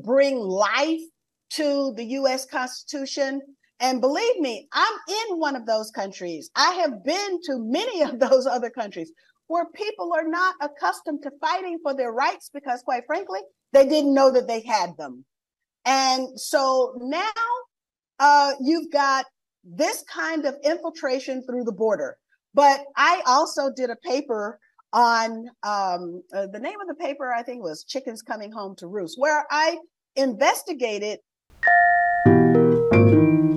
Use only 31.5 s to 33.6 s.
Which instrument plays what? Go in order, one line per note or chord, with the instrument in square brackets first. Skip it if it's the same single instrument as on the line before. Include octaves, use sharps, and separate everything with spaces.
[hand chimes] F5 A6 A#6
[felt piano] B2 E3 G4
[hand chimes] A#4
[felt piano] G#1 A#2 D7
D#3 E3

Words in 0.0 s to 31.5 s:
bring life to the US Constitution. And believe me, I'm in one of those countries. I have been to many of those other countries where people are not accustomed to fighting for their rights because, quite frankly, they didn't know that they had them. And so now uh, you've got this kind of infiltration through the border. But I also did a paper on um, uh, the name of the paper, I think was Chickens Coming Home to Roost, where I investigated